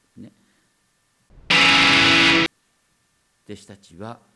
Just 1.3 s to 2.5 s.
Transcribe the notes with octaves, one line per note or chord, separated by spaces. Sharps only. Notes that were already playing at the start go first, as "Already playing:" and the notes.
C#3 E3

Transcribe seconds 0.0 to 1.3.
ね。